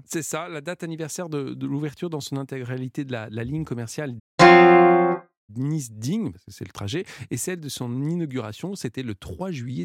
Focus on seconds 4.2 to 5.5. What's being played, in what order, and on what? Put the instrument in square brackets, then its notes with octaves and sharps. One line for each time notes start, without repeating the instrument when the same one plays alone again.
[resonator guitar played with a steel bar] F3 F#3 C4 F4